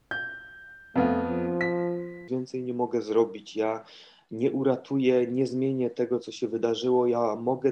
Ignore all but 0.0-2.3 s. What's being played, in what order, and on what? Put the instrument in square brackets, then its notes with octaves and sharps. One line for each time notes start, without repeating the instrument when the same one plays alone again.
[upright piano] G6
[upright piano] F2 B3 F4 [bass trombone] A3
[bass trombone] F3
[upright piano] B6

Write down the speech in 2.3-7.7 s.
więcej nie mogę zrobić. Ja nie uratuję, nie zmienię tego, co się wydarzyło. Ja mogę